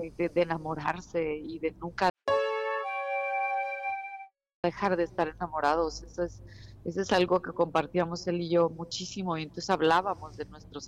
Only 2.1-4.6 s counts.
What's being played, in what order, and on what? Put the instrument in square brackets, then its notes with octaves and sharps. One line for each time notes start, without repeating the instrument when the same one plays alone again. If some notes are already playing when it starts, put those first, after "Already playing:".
[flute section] A4 [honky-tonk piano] C#5
[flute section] G5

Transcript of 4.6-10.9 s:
dejar de estar enamorados. Eso es, eso es algo que compartíamos él y yo muchísimo y entonces hablábamos de nuestros